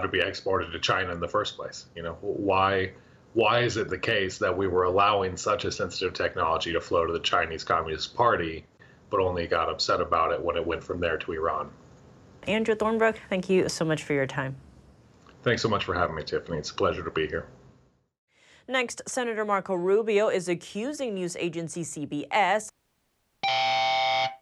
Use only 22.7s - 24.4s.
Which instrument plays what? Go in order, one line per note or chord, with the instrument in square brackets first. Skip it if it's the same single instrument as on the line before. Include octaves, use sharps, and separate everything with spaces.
[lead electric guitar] E5 G5